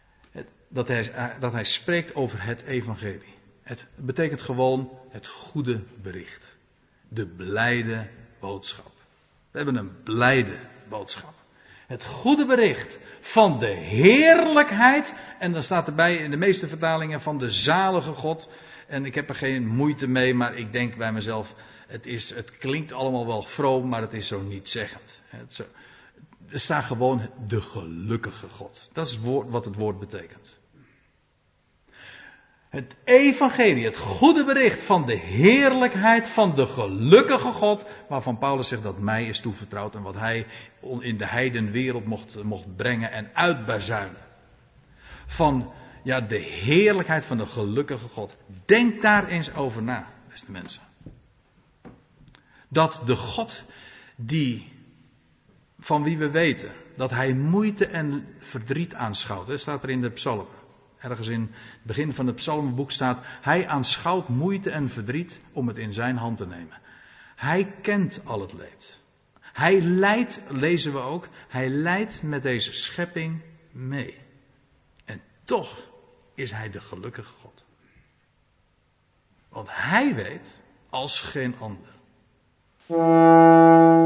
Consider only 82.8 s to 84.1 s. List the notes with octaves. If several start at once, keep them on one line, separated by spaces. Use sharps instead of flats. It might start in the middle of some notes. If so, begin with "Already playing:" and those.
E3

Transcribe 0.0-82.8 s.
dat hij, eh, dat hij spreekt over het evangelie. Het betekent gewoon het goede bericht. De blijde boodschap. We hebben een blijde boodschap. Het goede bericht van de heerlijkheid. En dan staat erbij in de meeste vertalingen van de zalige God. En ik heb er geen moeite mee, maar ik denk bij mezelf. Het, is, het klinkt allemaal wel vroom, maar het is zo niet zeggend. Het er staat gewoon de gelukkige God. Dat is wat het woord betekent. Het evangelie, het goede bericht van de heerlijkheid van de gelukkige God, waarvan Paulus zegt dat mij is toevertrouwd en wat hij in de heidenwereld mocht, mocht brengen en uitbazuinen. Van ja, de heerlijkheid van de gelukkige God. Denk daar eens over na, beste mensen. Dat de God die, van wie we weten, dat hij moeite en verdriet aanschouwt, dat staat er in de psalmen ergens in het begin van het psalmboek staat, hij aanschouwt moeite en verdriet om het in zijn hand te nemen. Hij kent al het leed. Hij leidt, lezen we ook, hij leidt met deze schepping mee. En toch is hij de gelukkige God. Want hij weet, als geen ander,